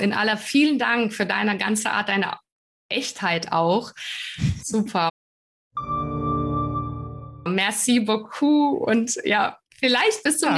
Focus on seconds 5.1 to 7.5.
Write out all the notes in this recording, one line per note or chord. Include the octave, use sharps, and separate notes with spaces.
A#1 D#2 D3 D6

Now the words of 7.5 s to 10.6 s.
Merci beaucoup und ja, Vielleicht bis zum ja.